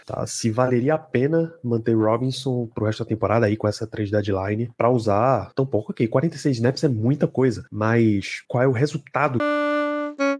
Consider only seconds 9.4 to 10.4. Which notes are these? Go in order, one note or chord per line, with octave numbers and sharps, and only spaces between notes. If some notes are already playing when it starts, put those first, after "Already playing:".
Already playing: D4
C#4